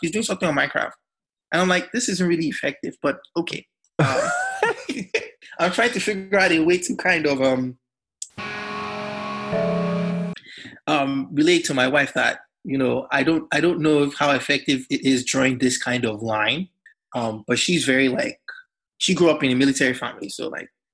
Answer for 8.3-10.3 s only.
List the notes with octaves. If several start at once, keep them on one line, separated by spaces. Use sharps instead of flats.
G#3 F#4
F3 A4 D5 E5